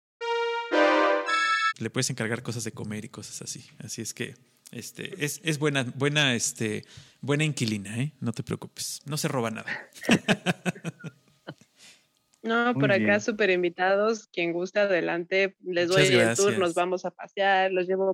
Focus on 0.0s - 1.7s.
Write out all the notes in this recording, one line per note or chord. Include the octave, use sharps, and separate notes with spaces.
A#4
D#4 F4 G4 B4 C5 D5
E6 G#6 A6 C#7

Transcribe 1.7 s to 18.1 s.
le puedes encargar cosas de comer y cosas así. Así es que este, es, es buena, buena, este, buena inquilina, ¿eh? No te preocupes. No se roba nada. No, por acá súper invitados. Quien gusta, adelante. Les doy el tour, nos vamos a pasear, los llevo